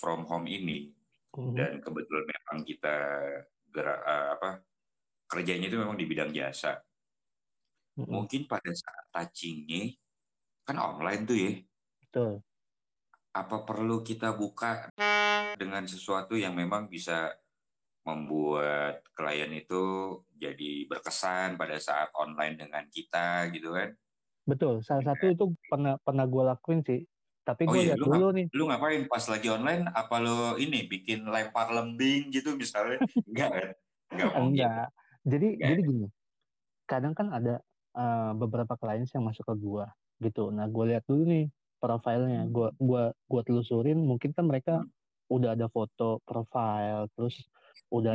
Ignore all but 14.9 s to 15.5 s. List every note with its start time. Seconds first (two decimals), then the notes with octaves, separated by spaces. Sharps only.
15.00 G#3